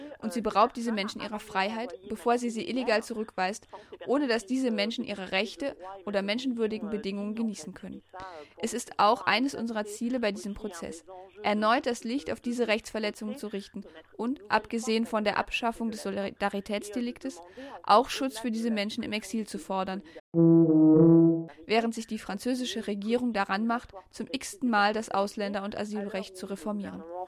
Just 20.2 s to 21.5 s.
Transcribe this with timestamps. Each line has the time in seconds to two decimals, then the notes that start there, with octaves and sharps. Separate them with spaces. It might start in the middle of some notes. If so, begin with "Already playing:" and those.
20.35 E3
20.66 D#3
20.96 E3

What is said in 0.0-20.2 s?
und sie beraubt diese Menschen ihrer Freiheit, bevor sie sie illegal zurückweist, ohne dass diese Menschen ihre Rechte oder menschenwürdigen Bedingungen genießen können. Es ist auch eines unserer Ziele bei diesem Prozess, erneut das Licht auf diese Rechtsverletzungen zu richten und, abgesehen von der Abschaffung des Solidaritätsdeliktes, auch Schutz für diese Menschen im Exil zu fordern,